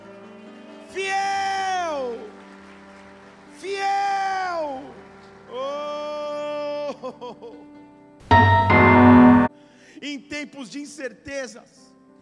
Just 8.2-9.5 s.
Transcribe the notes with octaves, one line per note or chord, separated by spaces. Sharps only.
G2 E5 A#5
E2 G#2 B2 C6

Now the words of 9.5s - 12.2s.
Em tempos de incertezas,